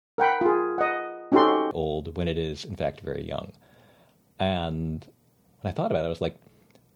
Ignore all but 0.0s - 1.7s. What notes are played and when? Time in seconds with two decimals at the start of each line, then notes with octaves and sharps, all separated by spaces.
0.18 A#4 F#5 G5 B5
0.41 F4 G#4
0.78 D#5 F#5
1.32 C#4 D#4 F#4 G4 A4 C6